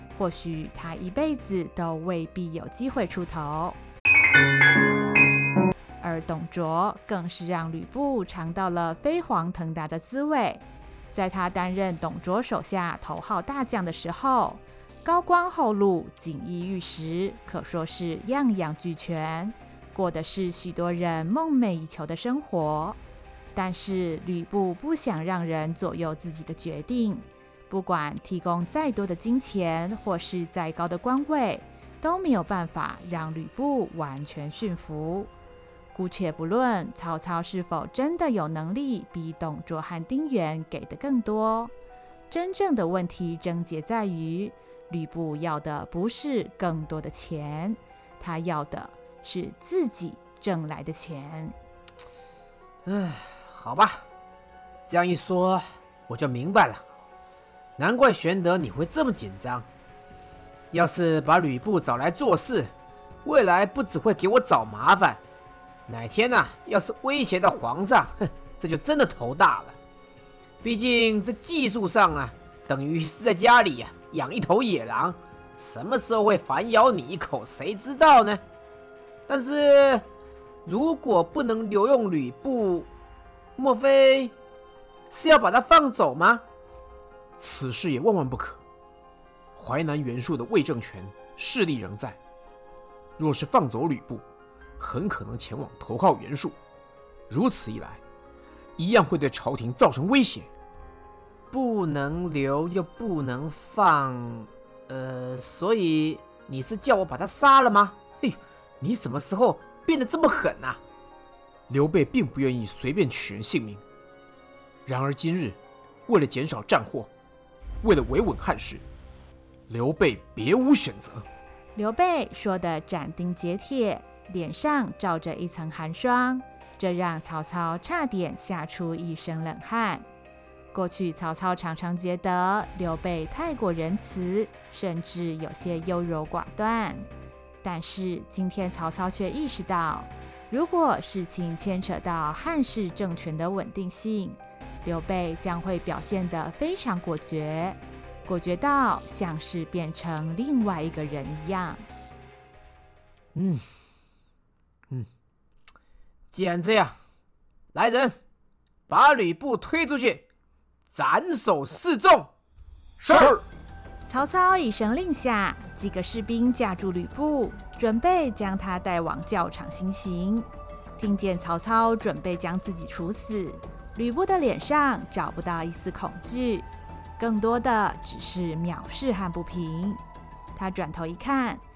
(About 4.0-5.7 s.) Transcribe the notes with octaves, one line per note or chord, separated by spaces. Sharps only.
D#7
C#7
C7
C#3 F#6 A6
G#6 C7
G#3 C#4
C#3 C7 D#7
F#3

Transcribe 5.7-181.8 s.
而董卓更是让吕布尝到了飞黄腾达的滋味。在他担任董卓手下头号大将的时候，高官厚禄、锦衣玉食，可说是样样俱全，过的是许多人梦寐以求的生活。但是吕布不想让人左右自己的决定，不管提供再多的金钱或是再高的官位，都没有办法让吕布完全驯服。姑且不论曹操是否真的有能力比董卓和丁原给的更多，真正的问题症结在于吕布要的不是更多的钱，他要的是自己挣来的钱。唉，好吧，这样一说我就明白了，难怪玄德你会这么紧张。要是把吕布找来做事，未来不只会给我找麻烦。哪天呐、要是威胁到皇上，哼，这就真的头大了。毕竟这技术上啊，等于是在家里呀、养一头野狼，什么时候会反咬你一口，谁知道呢？但是如果不能留用吕布，莫非是要把他放走吗？此事也万万不可。淮南袁术的魏政权势力仍在，若是放走吕布，很可能前往投靠袁术，如此一来，一样会对朝廷造成威胁。不能留又不能放，呃，所以你是叫我把他杀了吗？嘿，你什么时候变得这么狠啊？刘备并不愿意随便取人性命，然而今日为了减少战祸，为了维稳汉室，刘备别无选择。刘备说得斩钉截铁。脸上罩着一层寒霜，这让曹操差点吓出一身冷汗。过去曹操常常觉得刘备太过仁慈，甚至有些优柔寡断。但是今天曹操却意识到，如果事情牵扯到汉室政权的稳定性，刘备将会表现得非常果决，果决到像是变成另外一个人一样。嗯。嗯，既然这样，来人，把吕布推出去，斩首示众。是。曹操一声令下，几个士兵架住吕布，准备将他带往教场行刑。听见曹操准备将自己处死，吕布的脸上找不到一丝恐惧，更多的只是藐视和不平。他转头一看。